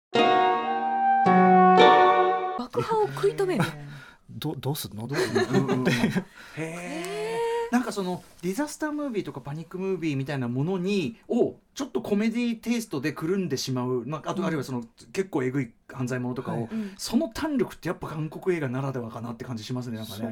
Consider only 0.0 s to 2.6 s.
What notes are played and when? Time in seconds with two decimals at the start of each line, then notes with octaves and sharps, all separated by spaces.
0.15 A#3 D#4 F#4
0.65 G5
1.26 F#3 F#4
1.78 A4 A#4 D5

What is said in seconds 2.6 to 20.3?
爆破を食い止める？どどうすんの？どうすんの？ってへえなんかそのディザスタームービーとかパニックムービーみたいなものにをちょっとコメディテイストでくるんでしまう、まあ、あとあるいはその結構えぐい犯罪ものとかを、はい。うん。その弾力ってやっぱ韓国映画ならではかなって感じしますねなんかね。